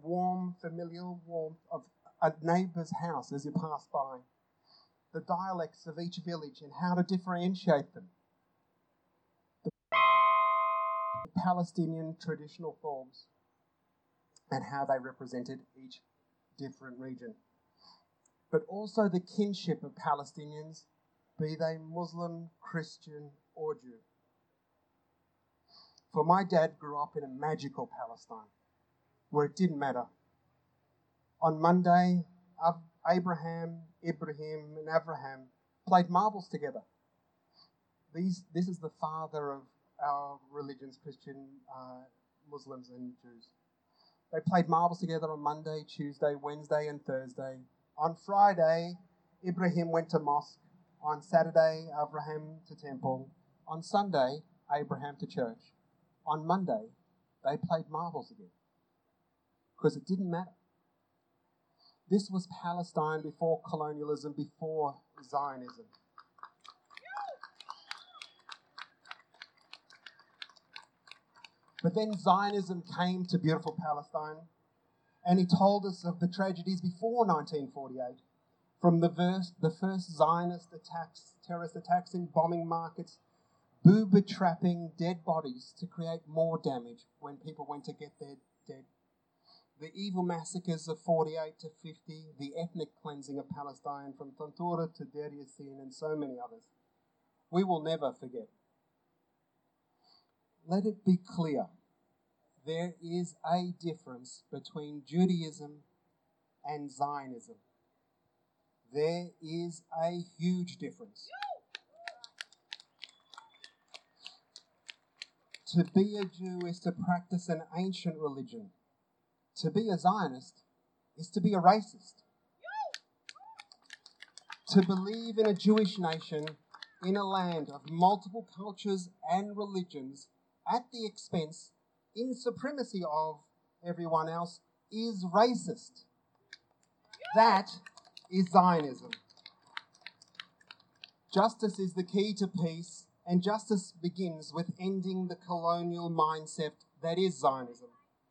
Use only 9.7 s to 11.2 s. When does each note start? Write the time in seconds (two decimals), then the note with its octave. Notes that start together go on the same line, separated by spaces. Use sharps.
9.92 E5 C6 C#6 D#6